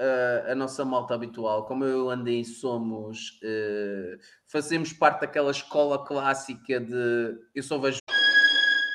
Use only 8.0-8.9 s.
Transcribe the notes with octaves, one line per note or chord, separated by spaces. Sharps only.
G#6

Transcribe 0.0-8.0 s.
a, a nossa malta habitual. Como eu e Andim somos, eh, fazemos parte daquela escola clássica de eu só vejo